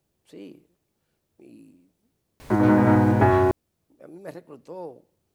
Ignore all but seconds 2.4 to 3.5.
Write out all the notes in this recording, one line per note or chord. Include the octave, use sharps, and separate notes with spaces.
G#2 F#4
D#4
B2
G#2
B2
G#2
F#2 F#4 G#4